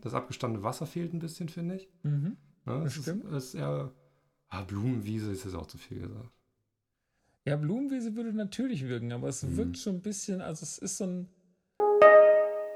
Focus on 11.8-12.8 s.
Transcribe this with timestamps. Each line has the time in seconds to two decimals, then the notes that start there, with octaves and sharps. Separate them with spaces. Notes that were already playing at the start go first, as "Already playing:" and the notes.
Already playing: G#4
12.02 D#5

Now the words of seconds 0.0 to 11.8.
Das abgestandene Wasser fehlt ein bisschen, finde ich. Mhm. Ne, Das stimmt. Ist, ist eher, ah, Blumenwiese ist jetzt auch zu viel gesagt. Ja, Blumenwiese würde natürlich wirken, aber Mhm. es wirkt schon ein bisschen, also es ist so ein,